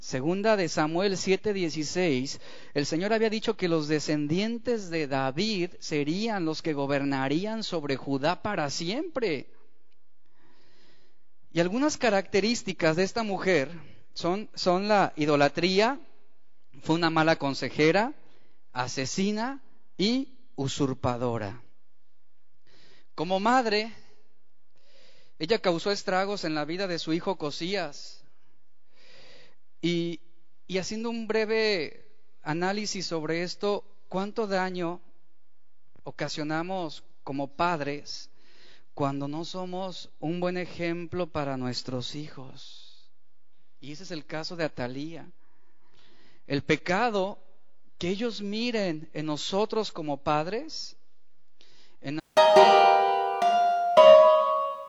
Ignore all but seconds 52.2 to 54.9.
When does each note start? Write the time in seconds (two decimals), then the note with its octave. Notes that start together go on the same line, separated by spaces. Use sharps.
52.37 D#5 G#5 A#5
52.56 G4 A#4 B4 F5
53.42 F5
53.97 C#5 D#5 B5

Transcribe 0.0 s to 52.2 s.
segunda de Samuel 7:16, el Señor había dicho que los descendientes de David serían los que gobernarían sobre Judá para siempre. Y algunas características de esta mujer son, son la idolatría, fue una mala consejera, asesina y usurpadora. Como madre, ella causó estragos en la vida de su hijo Cosías. Y, haciendo un breve análisis sobre esto, ¿cuánto daño ocasionamos como padres cuando no somos un buen ejemplo para nuestros hijos? Y ese es el caso de Atalía. El pecado que ellos miren en nosotros como padres, en